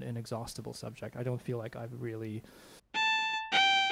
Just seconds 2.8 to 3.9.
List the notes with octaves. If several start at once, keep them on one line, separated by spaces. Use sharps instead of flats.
A5
G5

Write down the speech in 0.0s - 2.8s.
inexhaustible subject. I don't feel like I've really